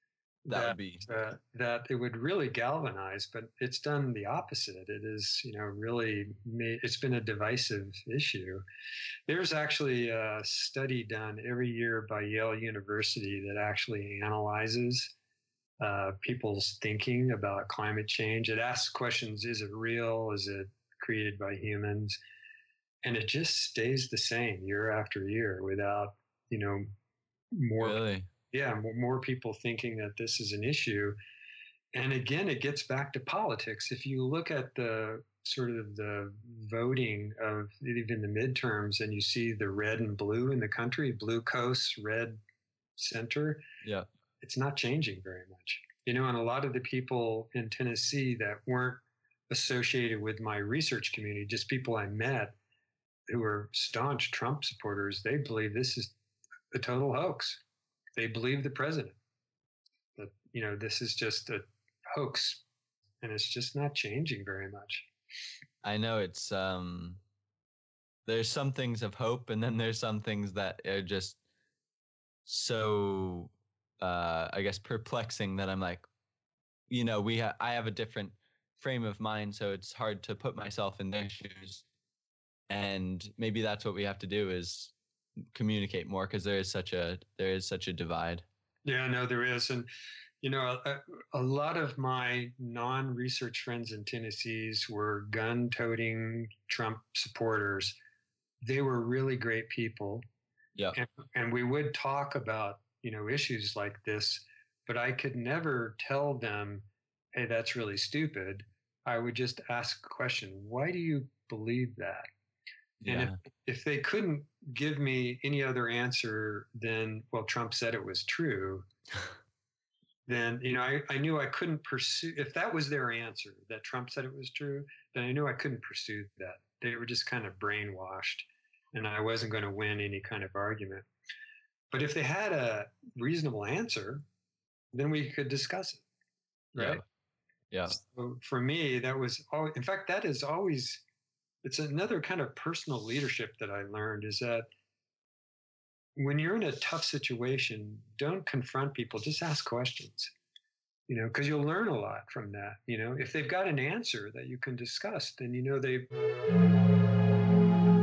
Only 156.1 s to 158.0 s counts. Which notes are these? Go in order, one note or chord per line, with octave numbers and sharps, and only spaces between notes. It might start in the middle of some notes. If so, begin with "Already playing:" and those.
Already playing: B2 A4
A2 F3 G#4
A2 F3
G#4